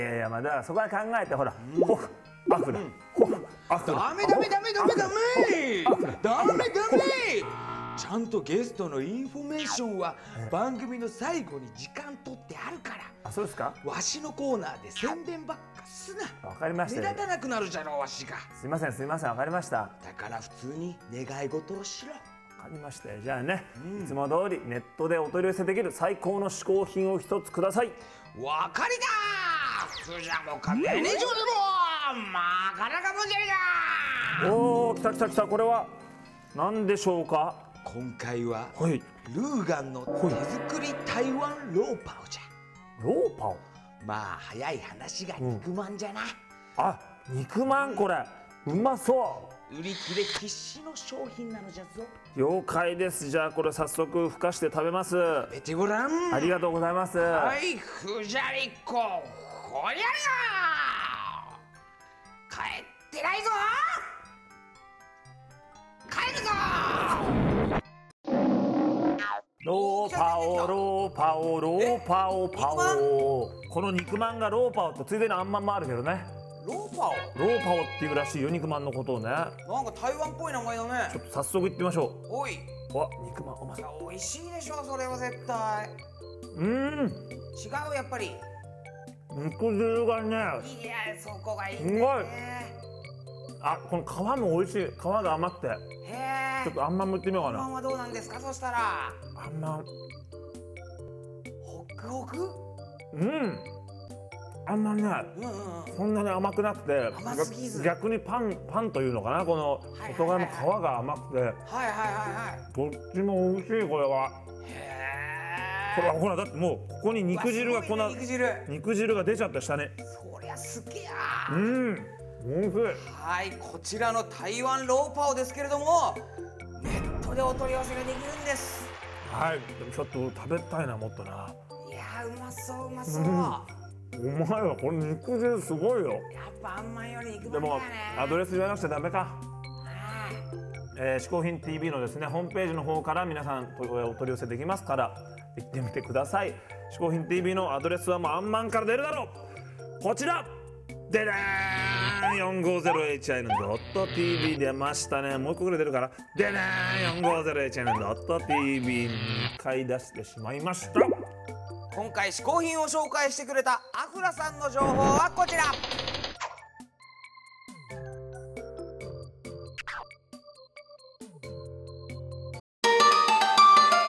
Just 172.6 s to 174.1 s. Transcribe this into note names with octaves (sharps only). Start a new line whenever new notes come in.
A#4
D5
D#6
A5
G5
D6
D5
F5